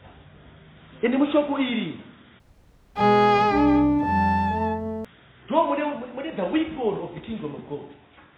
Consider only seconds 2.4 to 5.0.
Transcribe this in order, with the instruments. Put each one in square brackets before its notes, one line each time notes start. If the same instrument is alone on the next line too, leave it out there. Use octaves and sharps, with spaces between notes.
[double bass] B2 G#3 [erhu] G#4
[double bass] C2 D4
[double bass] F2 G3 [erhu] A5
[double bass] A3